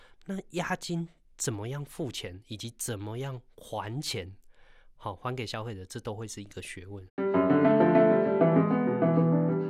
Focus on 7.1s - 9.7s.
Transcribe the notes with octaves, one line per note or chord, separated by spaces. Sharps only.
G3
F#2
D3
A3
F3
A3
G3
G3
E3
G#3
B3
B2
E3
E3
D4
G3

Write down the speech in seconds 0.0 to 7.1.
那押金怎么样付钱，以及怎么样还钱，好还给消费者，这都会是一个学问。